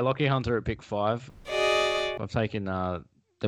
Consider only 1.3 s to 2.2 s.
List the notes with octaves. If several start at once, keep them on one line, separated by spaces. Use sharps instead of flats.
F#4 G#4 D5 D#5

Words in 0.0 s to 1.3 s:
Lachie Hunter at pick five.